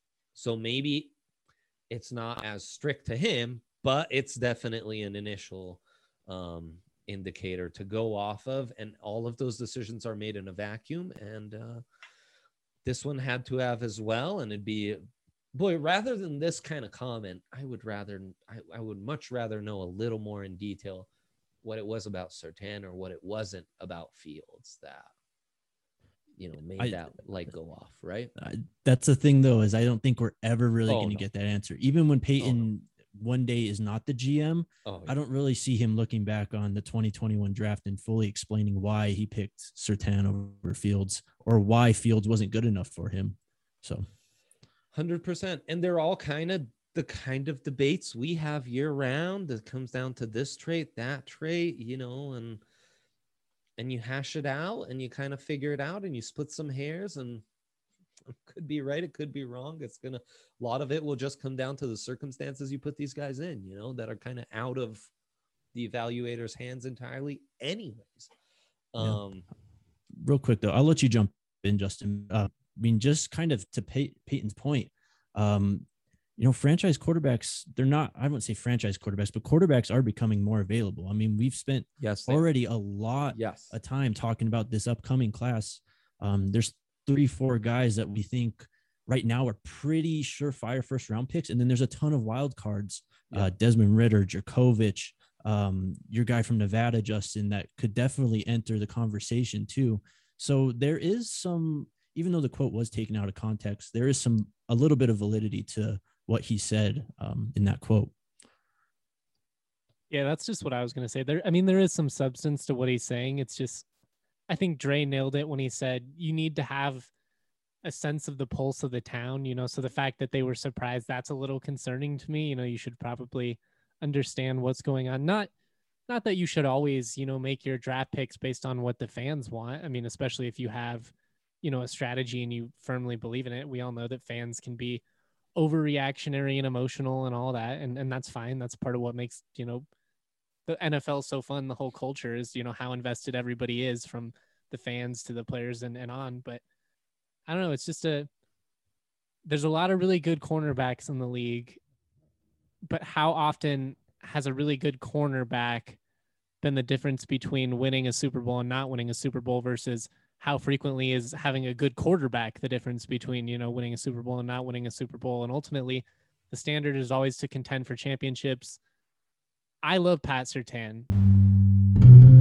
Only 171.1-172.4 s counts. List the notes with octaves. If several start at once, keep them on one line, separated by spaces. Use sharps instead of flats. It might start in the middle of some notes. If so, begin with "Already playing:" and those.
Already playing: G2
A2
B2
C3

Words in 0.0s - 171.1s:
So maybe it's not as strict to him, but it's definitely an initial um, indicator to go off of. And all of those decisions are made in a vacuum. And uh, this one had to have as well. And it'd be boy, rather than this kind of comment, I would rather, I, I would much rather know a little more in detail what it was about Surtain or what it wasn't about Fields that, you know, made I, that like go off, right? that's the thing though, is I don't think we're ever really oh, going to no. get that answer. Even when Paton oh, no. One day is not the GM, oh, yeah. I don't really see him looking back on the 2021 draft and fully explaining why he picked Surtain over Fields or why Fields wasn't good enough for him. So 100% and they're all kind of the kind of debates we have year round that comes down to this trait that trait you know and and you hash it out and you kind of figure it out and you split some hairs and could be right it could be wrong it's gonna a lot of it will just come down to the circumstances you put these guys in you know that are kind of out of the evaluator's hands entirely anyways um yeah. real quick though i'll let you jump in justin uh, I mean, just kind of to Pey- Paton's point, um, you know, franchise quarterbacks, they're not, I wouldn't say franchise quarterbacks, but quarterbacks are becoming more available. I mean, we've spent yes already a lot yes. of time talking about this upcoming class. Um, there's three, four guys that we think right now are pretty surefire first round picks. And then there's a ton of wild cards, yeah. uh, Desmond Ridder, Jurkovec, um, your guy from Nevada, Justin, that could definitely enter the conversation too. So there is some even though the quote was taken out of context, there is some a little bit of validity to what he said um, in that quote. Yeah, that's just what I was going to say. There, I mean, there is some substance to what he's saying. It's just, I think Dre nailed it when he said you need to have a sense of the pulse of the town. You know, so the fact that they were surprised that's a little concerning to me. You know, you should probably understand what's going on. Not, not that you should always, you know, make your draft picks based on what the fans want. I mean, especially if you have you know a strategy and you firmly believe in it we all know that fans can be overreactionary and emotional and all that and and that's fine that's part of what makes you know the NFL is so fun the whole culture is you know how invested everybody is from the fans to the players and, and on. But I don't know it's just a there's a lot of really good cornerbacks in the league but how often has a really good cornerback been the difference between winning a Super Bowl and not winning a Super Bowl versus how frequently is having a good quarterback the difference between you know winning a super bowl and not winning a super bowl? And ultimately the standard is always to contend for championships i love pat Surtain.